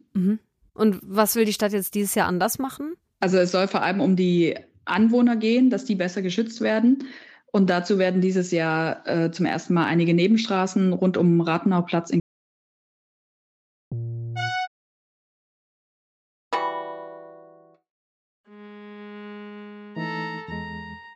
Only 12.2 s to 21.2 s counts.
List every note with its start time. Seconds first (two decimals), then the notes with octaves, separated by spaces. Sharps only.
13.92 A#2
14.37 F#5
16.53 E3 G3 F#4
18.49 G#3
19.96 E3 A3 D#4 A4 A#5
20.48 E2 G#3 A#5